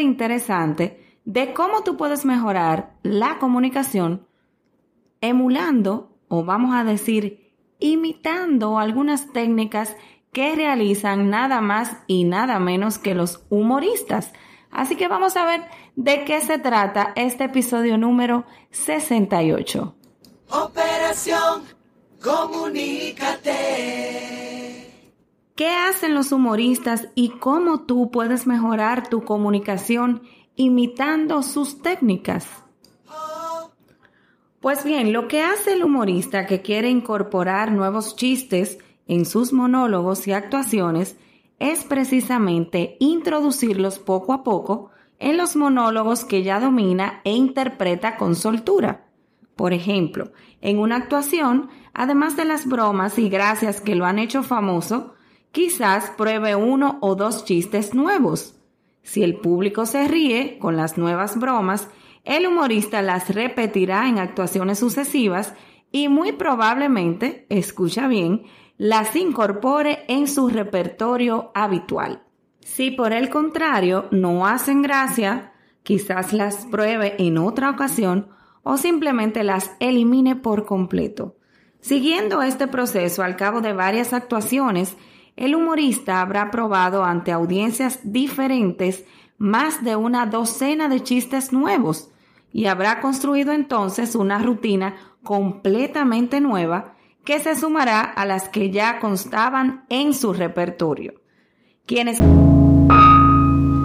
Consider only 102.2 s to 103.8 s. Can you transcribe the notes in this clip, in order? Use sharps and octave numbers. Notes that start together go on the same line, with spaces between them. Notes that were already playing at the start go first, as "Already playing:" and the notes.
Already playing: E2 C#3 E3 G#3
D#6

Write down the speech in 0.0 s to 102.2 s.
interesante de cómo tú puedes mejorar la comunicación emulando, o vamos a decir, imitando algunas técnicas que realizan nada más y nada menos que los humoristas. Así que vamos a ver de qué se trata este episodio número 68. Operación Comunícate. ¿Qué hacen los humoristas y cómo tú puedes mejorar tu comunicación imitando sus técnicas? Pues bien, lo que hace el humorista que quiere incorporar nuevos chistes en sus monólogos y actuaciones es precisamente introducirlos poco a poco en los monólogos que ya domina e interpreta con soltura. Por ejemplo, en una actuación, además de las bromas y gracias que lo han hecho famoso, quizás pruebe uno o dos chistes nuevos. Si el público se ríe con las nuevas bromas, el humorista las repetirá en actuaciones sucesivas y muy probablemente, escucha bien, las incorpore en su repertorio habitual. Si por el contrario no hacen gracia, quizás las pruebe en otra ocasión o simplemente las elimine por completo. Siguiendo este proceso al cabo de varias actuaciones, el humorista habrá probado ante audiencias diferentes más de una docena de chistes nuevos y habrá construido entonces una rutina completamente nueva que se sumará a las que ya constaban en su repertorio. Quienes